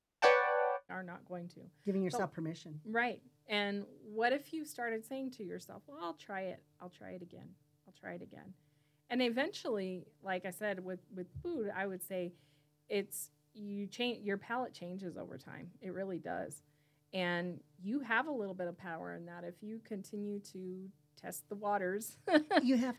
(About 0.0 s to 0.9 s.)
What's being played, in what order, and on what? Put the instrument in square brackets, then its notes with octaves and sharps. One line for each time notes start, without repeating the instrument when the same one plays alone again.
[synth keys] B4 C#5 D5 F#5 G5 A5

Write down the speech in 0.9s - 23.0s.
are not going to. Giving yourself permission. Right. And what if you started saying to yourself, well, I'll try it. I'll try it again. I'll try it again. And eventually, like I said, with, with food, I would say it's you change your palate changes over time. It really does. And you have a little bit of power in that if you continue to test the waters. you have